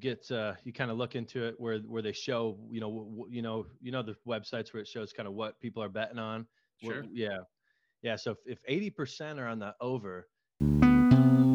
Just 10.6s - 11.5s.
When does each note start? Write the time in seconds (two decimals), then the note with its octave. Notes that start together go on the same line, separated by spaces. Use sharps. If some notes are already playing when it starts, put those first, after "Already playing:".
Already playing: D2
10.82 B3
11.11 C3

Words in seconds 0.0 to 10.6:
get uh, you kind of look into it where where they show you know w- you know you know the websites where it shows kind of what people are betting on. Sure. What- yeah. Yeah. So if, if 80% are on the over